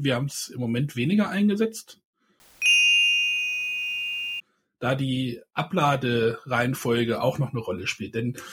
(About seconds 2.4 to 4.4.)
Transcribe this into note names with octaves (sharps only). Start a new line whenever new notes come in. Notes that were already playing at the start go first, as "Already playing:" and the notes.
D#7 F7